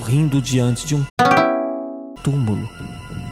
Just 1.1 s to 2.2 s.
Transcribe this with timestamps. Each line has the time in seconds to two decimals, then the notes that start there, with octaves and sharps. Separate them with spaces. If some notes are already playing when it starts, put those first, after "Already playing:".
1.19 B3
1.25 C#4
1.31 G4
1.37 E4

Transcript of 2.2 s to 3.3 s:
túmulo.